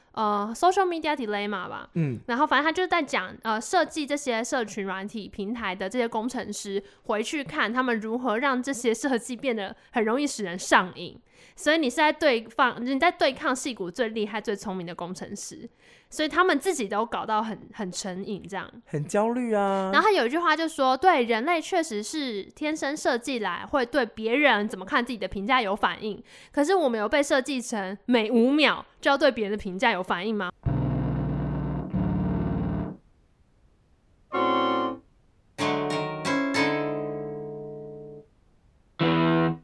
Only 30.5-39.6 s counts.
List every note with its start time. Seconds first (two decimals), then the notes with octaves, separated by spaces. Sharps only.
30.66 B1 B2 D3 B3
31.93 A1 D2 F#3
34.33 A2 C4 C#4 F#4 D5 C6
35.58 D3 F#3 G#3 A3
35.90 D#3 A#4
36.25 C#4 E4 C5
36.54 D3 G#3 D#4 E4 A4
39.01 E2 E3